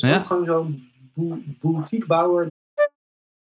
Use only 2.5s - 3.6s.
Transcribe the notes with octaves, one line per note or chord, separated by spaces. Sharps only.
D5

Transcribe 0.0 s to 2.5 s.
Ja. ook gewoon zo'n bo- boutiquebouwer